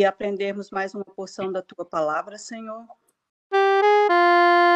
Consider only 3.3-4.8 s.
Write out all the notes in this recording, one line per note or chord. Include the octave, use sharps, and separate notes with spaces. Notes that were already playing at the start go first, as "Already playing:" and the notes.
G4
G#4
F4